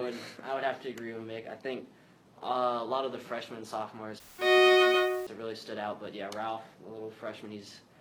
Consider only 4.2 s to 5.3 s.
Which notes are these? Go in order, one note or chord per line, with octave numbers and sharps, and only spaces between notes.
F#4 D#5